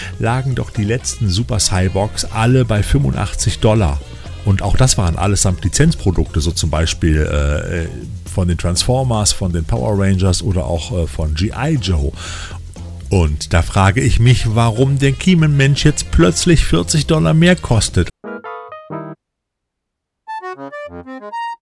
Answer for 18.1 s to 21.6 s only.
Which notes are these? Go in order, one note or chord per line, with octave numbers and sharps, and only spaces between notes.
G#3 A#3 E4 A#4 B4 F6
A4 B4 F5 B5 C#6 D#6
D#5
D#3 G3 D#4 E4
A5
F#4
C#3
D5
F2
C4
G#3
A#5